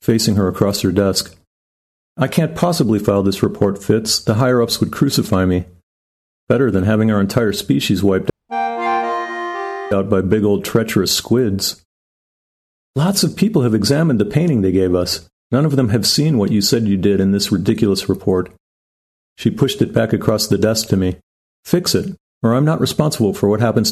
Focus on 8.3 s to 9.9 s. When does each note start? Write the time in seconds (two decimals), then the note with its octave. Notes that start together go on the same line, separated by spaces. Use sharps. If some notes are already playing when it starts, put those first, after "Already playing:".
8.51 A#3 G5
8.77 F4 F5
8.85 G5
9.02 F4 D#5
9.28 F4
9.54 G4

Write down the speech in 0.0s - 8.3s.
facing her across her desk. I can't possibly file this report, Fitz. The higher ups would crucify me. Better than having our entire species wiped